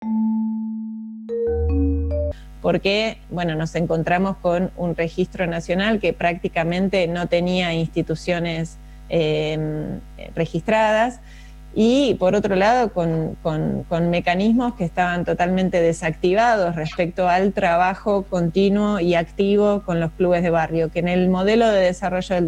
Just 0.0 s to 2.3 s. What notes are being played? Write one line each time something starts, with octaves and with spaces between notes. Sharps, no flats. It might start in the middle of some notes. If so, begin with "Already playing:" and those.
A3
A#4
D#2
C#4
D5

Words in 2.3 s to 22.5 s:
porque bueno, nos encontramos con un registro nacional que prácticamente no tenía instituciones eh, registradas y por otro lado con, con, con, mecanismos que estaban totalmente desactivados respecto al trabajo continuo y activo con los clubes de barrio, que en el modelo de desarrollo del